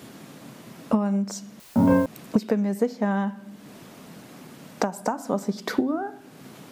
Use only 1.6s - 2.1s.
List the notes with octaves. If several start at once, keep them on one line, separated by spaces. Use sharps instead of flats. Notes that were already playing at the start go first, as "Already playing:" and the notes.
F#2
C5